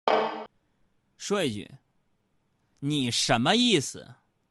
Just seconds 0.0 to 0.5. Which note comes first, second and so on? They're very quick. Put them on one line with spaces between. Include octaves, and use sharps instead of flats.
F3 D#3 A3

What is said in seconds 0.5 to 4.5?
说一句：你什么意思？